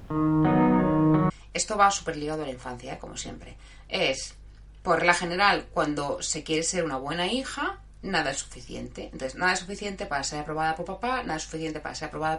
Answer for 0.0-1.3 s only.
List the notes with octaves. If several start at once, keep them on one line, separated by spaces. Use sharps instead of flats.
D#3
F#3 B3 D#4
D#3
F#3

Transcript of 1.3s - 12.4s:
esto va súper ligado a la infancia, ¿eh? como siempre. Es, por la general, cuando se quiere ser una buena hija, nada es suficiente. Entonces, nada es suficiente para ser aprobada por papá, nada es suficiente para ser aprobada